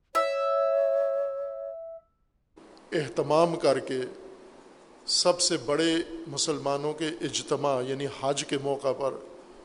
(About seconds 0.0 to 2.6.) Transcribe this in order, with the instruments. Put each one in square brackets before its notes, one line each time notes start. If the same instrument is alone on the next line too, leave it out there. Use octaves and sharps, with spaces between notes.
[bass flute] C#5 [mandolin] E5